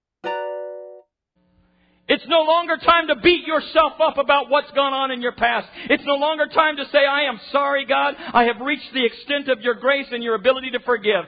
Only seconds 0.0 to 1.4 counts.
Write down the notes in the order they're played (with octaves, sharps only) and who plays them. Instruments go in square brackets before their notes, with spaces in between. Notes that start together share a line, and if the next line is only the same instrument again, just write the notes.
[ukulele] F#4 B4 D5 A#5